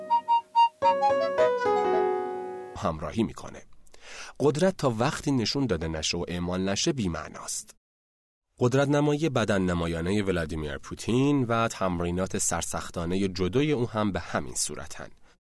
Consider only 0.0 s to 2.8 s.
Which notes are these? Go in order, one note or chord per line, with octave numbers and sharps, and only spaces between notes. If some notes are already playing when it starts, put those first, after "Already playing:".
Already playing: D#5
A#5
A#5
A#5
C#5 A#5
G#5
C#5
E5
B4 D#5
B4
G#4
F#5
F#4
G#4 E5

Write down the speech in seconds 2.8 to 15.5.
همراهی می‌کنه. قدرت تا وقتی نشون داده نشه و اعمال نشه بیمعناست. قدرت نمایی بدن نمایانه ولادیمیر پوتین و تمرینات سرسختانه جدای او هم به همین صورتن.